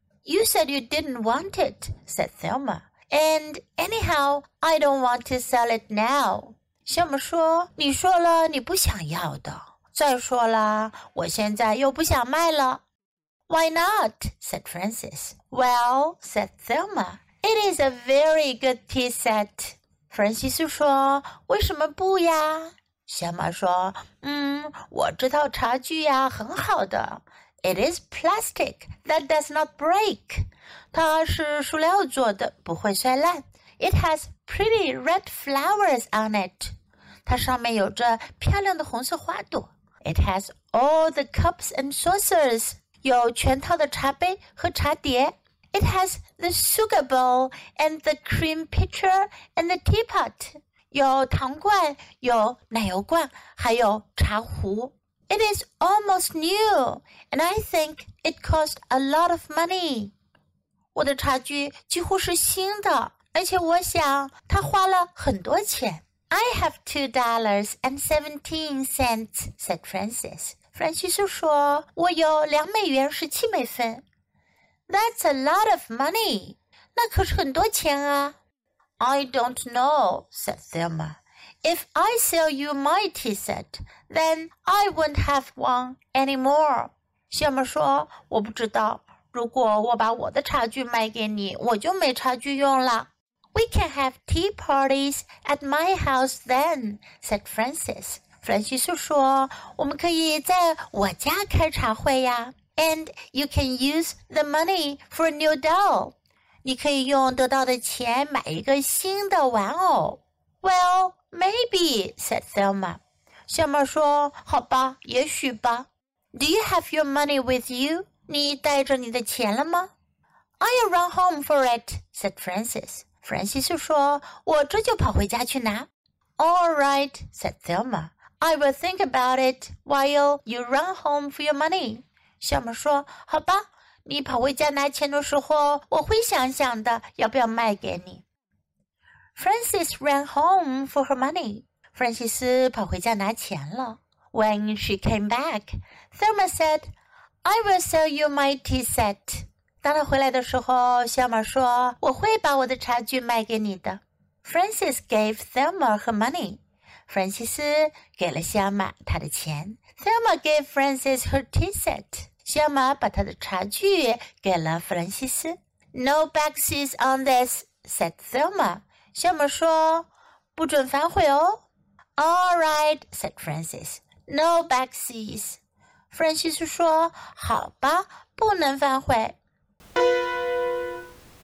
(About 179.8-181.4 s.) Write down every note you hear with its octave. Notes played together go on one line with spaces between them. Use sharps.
F4 A#4 B4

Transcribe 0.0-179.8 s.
You said you didn't want it," said Thelma. "And anyhow, I don't want to sell it now." 小姆说：“你说了你不想要的。再说了，我现在又不想卖了。” "Why not?" said Frances. "Well," said Thelma. It is a very good tea set. 弗兰西斯说：“为什么不呀？”小马说：“嗯，我这套茶具呀，很好的。It is plastic that does not break. 它是塑料做的，不会摔烂。It has pretty red flowers on it. 它上面有着漂亮的红色花朵。It has all the cups and saucers，有全套的茶杯和茶碟。It has the sugar bowl and the cream pitcher and the teapot. 有糖罐，有奶油罐，还有茶壶。It is almost new, and I think it cost a lot of money. 我的茶具几乎是新的，而且我想它花了很多钱。I have two dollars and seventeen cents," said Frances. frances that's a lot of money. 那可是很多钱啊。I don't know, said Thelma. If I sell you my tea set, then I won't have one anymore. 谢妈说：“我不知道，如果我把我的茶具卖给你，我就没茶具用了。” We can have tea parties at my house then," said Frances. 弗兰西斯说：“我们可以在我家开茶会呀。” And you can use the money for a new doll. 你可以用得到的钱买一个新的玩偶。Well, maybe, said Thelma. 小猫说：“好吧，也许吧。” Do you have your money with you? 你带着你的钱了吗？I'll run home for it, said Frances. Frances 说：“我这就跑回家去拿。” All right, said Thelma. I will think about it while you run home for your money. 小马说：“好吧，你跑回家拿钱的时候，我会想想的，要不要卖给你。” Frances ran home for her money. 弗兰西斯跑回家拿钱了。When she came back, Thelma said, "I will sell you my tea set." 当她回来的时候，小马说：“我会把我的茶具卖给你的。” Frances gave Thelma her money. 弗兰西斯给了小马他的钱。Thelma gave Frances her tea set. 小马把他的茶具给了弗兰西斯。No backseas on this," said Thelma. 小马说：“不准反悔哦。” All right, said Francis. No backseas. 弗兰西斯说：“好吧，不能反悔。”